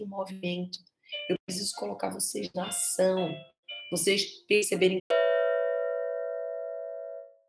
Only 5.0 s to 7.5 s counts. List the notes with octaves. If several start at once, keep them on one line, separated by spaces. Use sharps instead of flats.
B4 C#5 E5